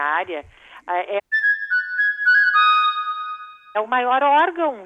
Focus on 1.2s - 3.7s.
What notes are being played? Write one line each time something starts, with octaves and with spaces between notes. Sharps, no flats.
A6
G#6
F#6
G#6
F#6
G#6
F#6
D#6